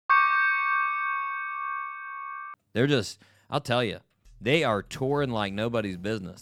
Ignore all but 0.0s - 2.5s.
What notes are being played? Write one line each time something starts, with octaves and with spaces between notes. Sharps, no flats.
C#6 D6 G6 C#7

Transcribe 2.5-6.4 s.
They're just, I'll tell you, they are touring like nobody's business.